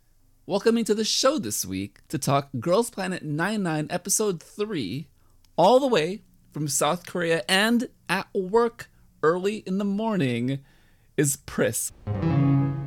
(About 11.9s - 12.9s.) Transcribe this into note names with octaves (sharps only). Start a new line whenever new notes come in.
G#2
G2
E3
C#3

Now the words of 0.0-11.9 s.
Welcoming to the show this week to talk Girls Planet 99 Episode 3, all the way from South Korea and at work early in the morning, is Pris.